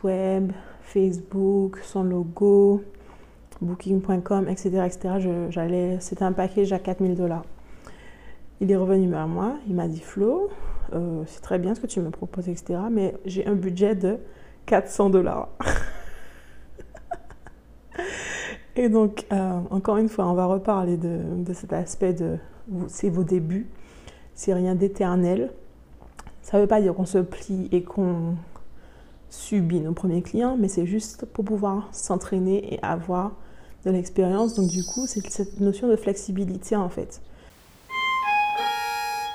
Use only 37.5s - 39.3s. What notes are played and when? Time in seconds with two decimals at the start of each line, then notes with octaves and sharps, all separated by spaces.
37.91 C6
38.24 G#5
38.58 A#4 G#5